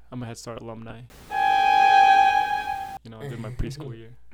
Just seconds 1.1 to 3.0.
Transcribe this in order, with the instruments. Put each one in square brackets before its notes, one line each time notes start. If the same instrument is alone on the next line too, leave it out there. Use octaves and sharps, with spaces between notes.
[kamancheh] G5 G#5